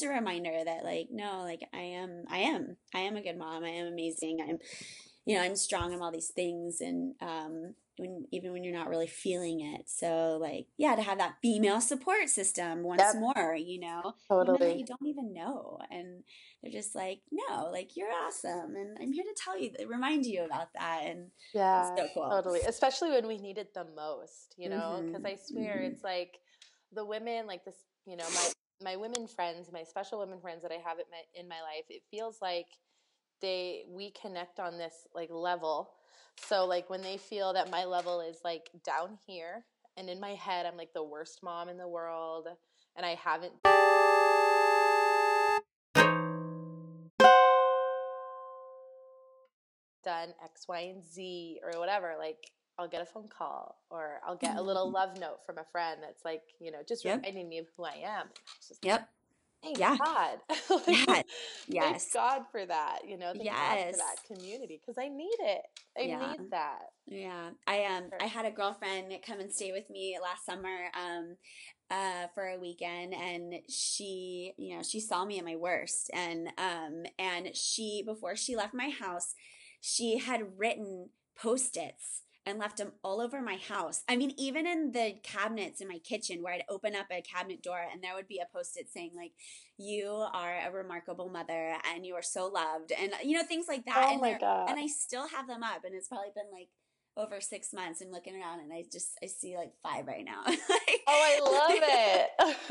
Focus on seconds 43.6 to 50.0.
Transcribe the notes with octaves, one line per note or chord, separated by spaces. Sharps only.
G4 G#4 D5 A5
E3 D#4 C5 C#5
C5 F#5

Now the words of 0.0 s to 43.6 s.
a reminder that like, no, like I am, I am, I am a good mom. I am amazing. I'm, you know, I'm strong. I'm all these things. And, um, when even when you're not really feeling it. So like, yeah, to have that female support system once yep. more, you know, totally. you don't even know, and they're just like, no, like you're awesome, and I'm here to tell you, remind you about that, and yeah, so cool. totally, especially when we need it the most, you know, because mm-hmm. I swear mm-hmm. it's like the women, like this, you know, my my women friends, my special women friends that I have my, in my life, it feels like they we connect on this like level. So like when they feel that my level is like down here and in my head i'm like the worst mom in the world and i haven't